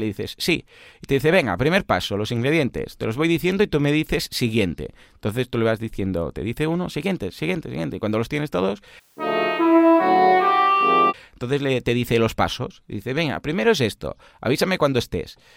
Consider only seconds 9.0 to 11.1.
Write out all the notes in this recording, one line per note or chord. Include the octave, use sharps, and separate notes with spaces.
D2 C#3 F3 A3 D#4
E4
D2 C#3 F#3 F#4
G4
G#1 G#2 F3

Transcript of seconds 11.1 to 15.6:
entonces le, te dice los pasos. Y dice, venga, primero es esto, avísame cuando estés.